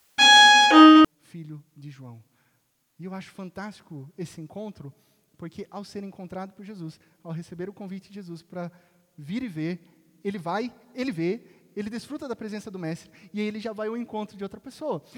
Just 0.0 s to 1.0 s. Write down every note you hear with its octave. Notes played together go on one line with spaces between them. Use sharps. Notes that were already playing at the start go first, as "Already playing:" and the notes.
G#5
D#4